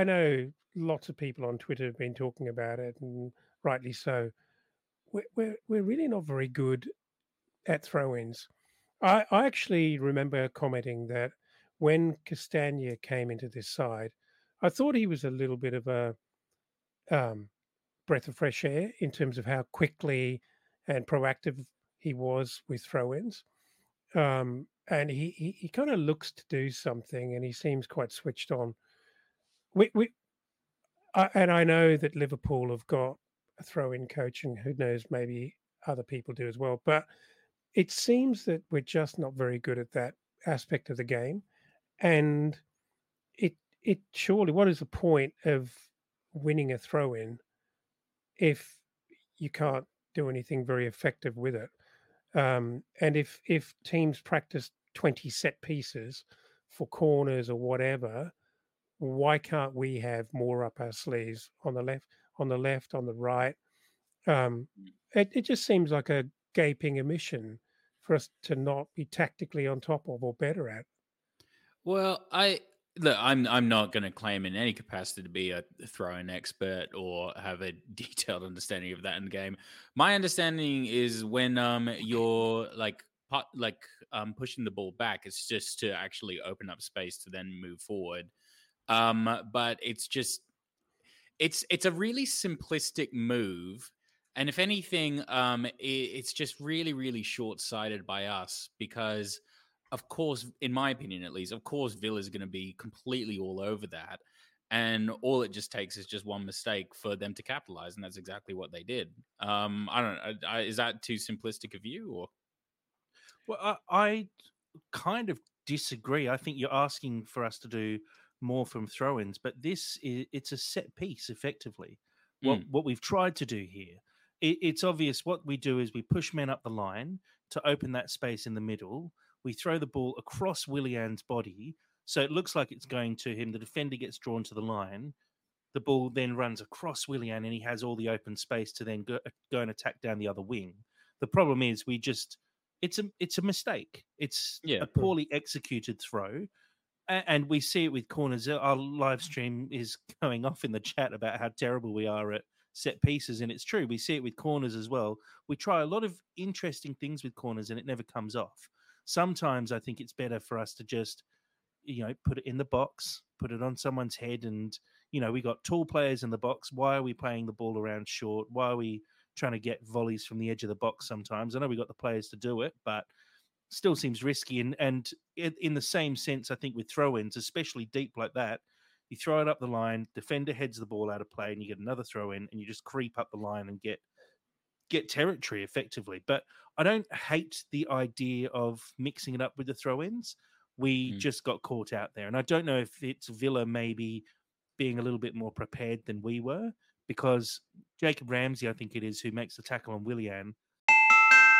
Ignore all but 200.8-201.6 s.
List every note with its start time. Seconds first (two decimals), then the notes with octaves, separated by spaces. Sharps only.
200.88 A5 C7 E7
201.10 E6 C7 E7
201.31 G6 C7 E7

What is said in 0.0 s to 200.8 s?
know lots of people on Twitter have been talking about it, and rightly so. We're we're, we're really not very good at throw-ins. I, I actually remember commenting that when Castagne came into this side, I thought he was a little bit of a um, breath of fresh air in terms of how quickly and proactive he was with throw-ins. Um, and he, he, he kind of looks to do something, and he seems quite switched on. We, we, I, and I know that Liverpool have got a throw-in coach, and who knows, maybe other people do as well. But it seems that we're just not very good at that aspect of the game, and it it surely what is the point of winning a throw in if you can't do anything very effective with it? Um, and if if teams practice twenty set pieces for corners or whatever, why can't we have more up our sleeves on the left, on the left, on the right? Um, mm. it, it just seems like a gaping omission for us to not be tactically on top of or better at. Well, I look, I'm I'm not going to claim in any capacity to be a throwing expert or have a detailed understanding of that in the game. My understanding is when um you're like like um pushing the ball back, it's just to actually open up space to then move forward. Um, but it's just it's it's a really simplistic move. And if anything, um, it, it's just really, really short sighted by us because, of course, in my opinion at least, of course, Villa is going to be completely all over that. And all it just takes is just one mistake for them to capitalize. And that's exactly what they did. Um, I don't know. I, is that too simplistic of you or? Well, I, I kind of disagree. I think you're asking for us to do more from throw-ins, but this is it's a set piece effectively. What mm. what we've tried to do here, it, it's obvious. What we do is we push men up the line to open that space in the middle. We throw the ball across Willian's body, so it looks like it's going to him. The defender gets drawn to the line. The ball then runs across Willian, and he has all the open space to then go, go and attack down the other wing. The problem is we just it's a it's a mistake. It's yeah. a poorly executed throw and we see it with corners. Uh, our live stream is going off in the chat about how terrible we are at set pieces, and it's true. We see it with corners as well. We try a lot of interesting things with corners, and it never comes off. Sometimes I think it's better for us to just, you know, put it in the box, put it on someone's head, and you know, we got tall players in the box. Why are we playing the ball around short? Why are we trying to get volleys from the edge of the box? Sometimes I know we got the players to do it, but still seems risky. And and in the same sense, I think with throw-ins, especially deep like that, you throw it up the line, defender heads the ball out of play, and you get another throw in, and you just creep up the line and get get territory effectively. But I don't hate the idea of mixing it up with the throw-ins. We mm. just got caught out there, and I don't know if it's Villa maybe being a little bit more prepared than we were because Jacob Ramsey, I think it is, who makes the tackle on Willian,